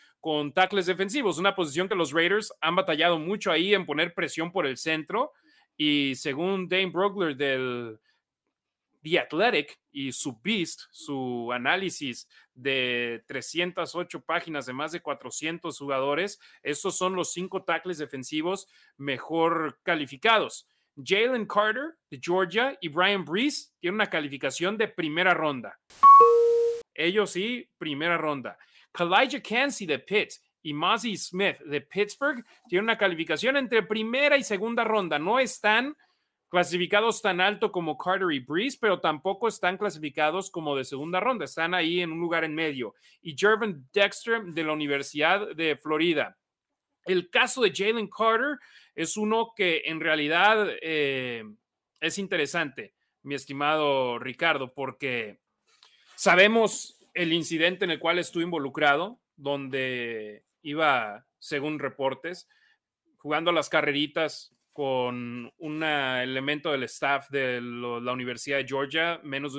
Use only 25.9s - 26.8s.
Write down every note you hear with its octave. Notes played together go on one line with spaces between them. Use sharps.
C#6
A#4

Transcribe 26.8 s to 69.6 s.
Ellos sí, primera ronda. Kalijah Cansey de Pitt y Mozzie Smith de Pittsburgh tienen una calificación entre primera y segunda ronda. No están clasificados tan alto como Carter y Breeze, pero tampoco están clasificados como de segunda ronda, están ahí en un lugar en medio. Y Jervin Dexter de la Universidad de Florida. El caso de Jalen Carter es uno que en realidad eh, es interesante, mi estimado Ricardo, porque sabemos el incidente en el cual estuve involucrado, donde iba, según reportes, jugando las carreritas con un elemento del staff de la Universidad de Georgia menos de